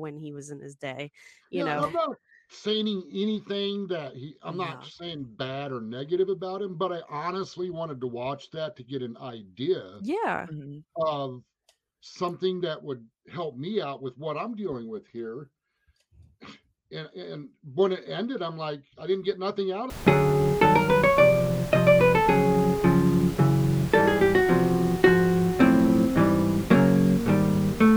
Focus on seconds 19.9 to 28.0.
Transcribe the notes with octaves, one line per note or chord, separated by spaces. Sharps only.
F#2 D3 F#3 G#4
G2 D#3 F#3 A4
A#4
B4
C#5
E2 C3 F3 D5
C2 C3 F3 D#5
D5
B4
A4
F2 C#3 F#3 G#4
F#2 C#3 F3
F#2 C#3 E3
G#2 E3 G3 A4
G#4
G4
F#4
E2 C3 F3
G#2 F3 F#4
B1 A2 F3 C4
G#2 E3 G3
F#2 C#3 F#3 A#3
G#2 D#3 G3
A3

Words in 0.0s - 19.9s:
when he was in his day. You yeah, know, I'm not saying anything that he. I'm not saying bad or negative about him, but I honestly wanted to watch that to get an idea yeah, Mhm. of something that would help me out with what I'm dealing with here. And and when it ended, I'm like, I didn't get nothing out